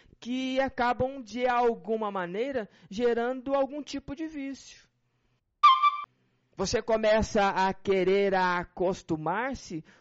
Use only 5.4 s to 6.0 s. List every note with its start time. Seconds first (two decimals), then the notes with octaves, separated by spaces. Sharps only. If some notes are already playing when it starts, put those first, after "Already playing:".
5.63 D6
5.68 C6
5.82 D6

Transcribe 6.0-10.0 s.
Você começa a querer acostumar-se